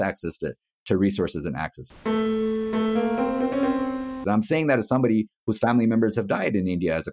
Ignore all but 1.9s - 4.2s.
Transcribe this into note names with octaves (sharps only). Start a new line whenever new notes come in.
A3
A3
A#3
C4
C4
C#4
C4